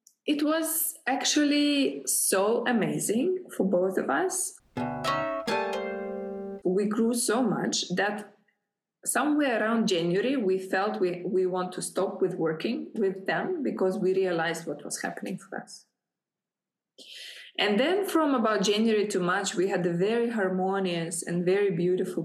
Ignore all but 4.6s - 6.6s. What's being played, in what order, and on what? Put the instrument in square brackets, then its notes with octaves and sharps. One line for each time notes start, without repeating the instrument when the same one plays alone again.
[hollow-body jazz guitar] D2 B2
[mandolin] C#4 D#4 E5
[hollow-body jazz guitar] G3 A3 A#3 [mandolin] G#5 A5
[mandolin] C5